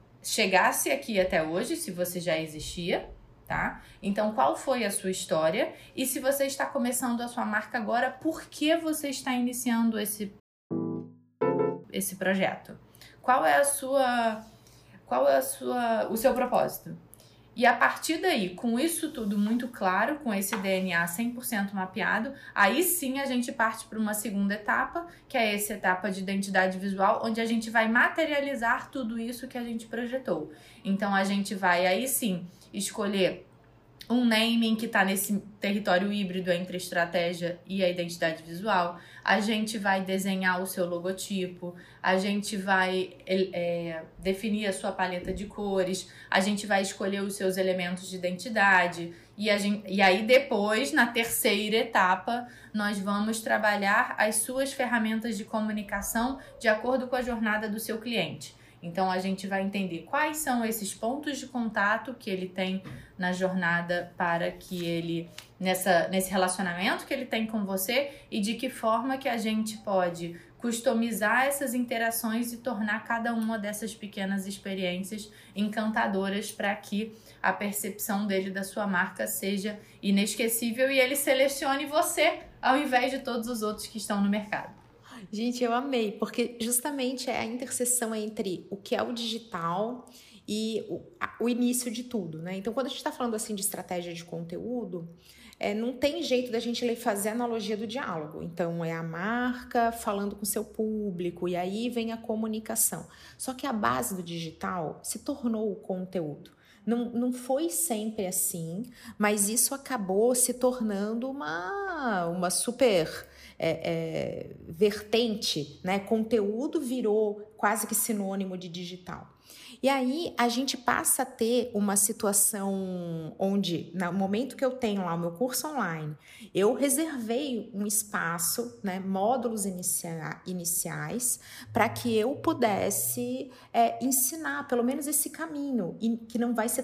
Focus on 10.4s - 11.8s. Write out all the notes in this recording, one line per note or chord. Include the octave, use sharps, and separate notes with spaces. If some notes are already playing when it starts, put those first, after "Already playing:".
A2 E3 G3 B3
C#3 F3 G#3 C4 A4 B4
A4 B4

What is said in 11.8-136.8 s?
esse projeto? Qual é a sua qual é a sua o seu propósito? E a partir daí, com isso tudo muito claro, com esse DNA 100% mapeado, aí sim a gente parte para uma segunda etapa, que é essa etapa de identidade visual, onde a gente vai materializar tudo isso que a gente projetou. Então a gente vai aí sim escolher um naming que está nesse território híbrido entre estratégia e a identidade visual. A gente vai desenhar o seu logotipo, a gente vai é, definir a sua paleta de cores, a gente vai escolher os seus elementos de identidade. E, a gente, e aí, depois, na terceira etapa, nós vamos trabalhar as suas ferramentas de comunicação de acordo com a jornada do seu cliente. Então a gente vai entender quais são esses pontos de contato que ele tem na jornada para que ele nessa nesse relacionamento que ele tem com você e de que forma que a gente pode customizar essas interações e tornar cada uma dessas pequenas experiências encantadoras para que a percepção dele da sua marca seja inesquecível e ele selecione você ao invés de todos os outros que estão no mercado. Gente, eu amei, porque justamente é a interseção entre o que é o digital e o, a, o início de tudo, né? Então, quando a gente está falando assim de estratégia de conteúdo, é, não tem jeito da gente fazer analogia do diálogo. Então, é a marca falando com seu público, e aí vem a comunicação. Só que a base do digital se tornou o conteúdo. Não, não foi sempre assim, mas isso acabou se tornando uma, uma super é, é, vertente, né? Conteúdo virou quase que sinônimo de digital. E aí a gente passa a ter uma situação onde, no momento que eu tenho lá o meu curso online, eu reservei um espaço, né, módulos inicia iniciais, para que eu pudesse é, ensinar pelo menos esse caminho, e que não vai ser